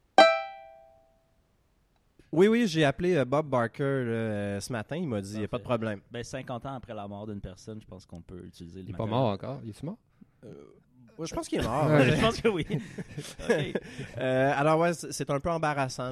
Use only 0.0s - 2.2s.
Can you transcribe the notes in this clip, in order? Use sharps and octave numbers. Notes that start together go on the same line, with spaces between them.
E5 G5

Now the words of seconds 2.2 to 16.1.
Oui, oui, j'ai appelé euh, Bob Barker là, euh, ce matin. Il m'a dit, il n'y a pas de problème. Ben, 50 ans après la mort d'une personne, je pense qu'on peut utiliser le Il est pas mort encore. Il est mort? Ouais, je pense qu'il est mort. Ouais. je pense que oui. Euh, alors ouais, c'est c'est un peu embarrassant.